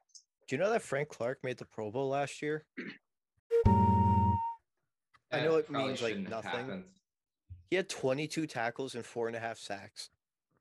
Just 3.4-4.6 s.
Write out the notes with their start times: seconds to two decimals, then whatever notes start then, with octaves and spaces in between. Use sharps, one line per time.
3.51 A#4
3.65 F#2 A2 G3 A#5